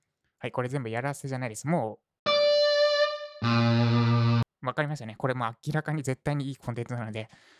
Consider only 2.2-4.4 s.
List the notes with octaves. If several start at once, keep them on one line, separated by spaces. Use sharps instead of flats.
D5
A#2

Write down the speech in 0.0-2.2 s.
はい、これ全部やらせじゃないです。も